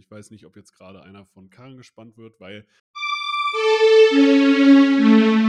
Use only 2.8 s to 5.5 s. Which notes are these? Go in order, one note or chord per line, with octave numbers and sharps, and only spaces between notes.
D6
A4
C#4
A3